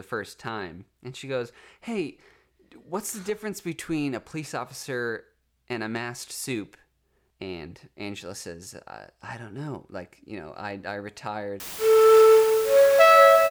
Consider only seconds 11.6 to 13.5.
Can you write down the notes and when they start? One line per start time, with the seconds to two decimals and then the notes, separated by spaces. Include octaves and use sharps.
11.79 A4
12.65 C#5
12.99 E5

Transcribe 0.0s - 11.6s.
first time. And she goes hey what's the difference between a police officer and a masked soup and Angela says, uh, I don't know. Like, you know, I, I retired.